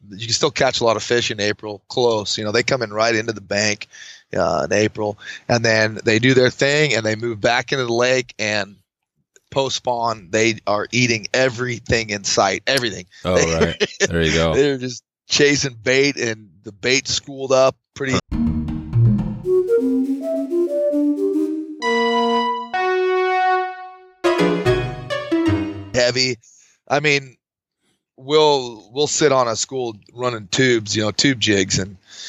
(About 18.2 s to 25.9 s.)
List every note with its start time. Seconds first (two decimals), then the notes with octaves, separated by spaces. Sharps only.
18.32 A#3 D#4
18.46 D#2
18.68 D#4
18.93 A#2
19.05 G#3 E4
19.18 E3 F3
19.45 F#4
19.68 A#4
19.80 C4
20.04 C#4
20.22 E5
20.35 C#4
20.50 F4
20.68 D5
20.92 D4
21.17 G4
21.33 D#4
21.82 A#3 B5
22.74 F#4
24.24 F4 C#5 D#5 E5 B5 D#6
24.38 F3 D4 G#4 B4 G#6 D7
24.64 G1 B2 F#4 D#5 C#6 G#6
25.10 C#5 D5
25.31 E4
25.46 G2 D#4 A#5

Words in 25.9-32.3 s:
heavy. I mean, we'll we'll sit on a school running tubes, you know, tube jigs, and